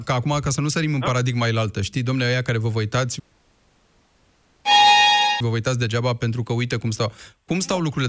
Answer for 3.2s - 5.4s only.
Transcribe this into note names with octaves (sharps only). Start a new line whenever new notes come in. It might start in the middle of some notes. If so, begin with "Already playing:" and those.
G#5 A#5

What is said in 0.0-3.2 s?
ca acum, ca să nu sărim în paradigma ilaltă, știi, domnule, aia care vă vă uitați,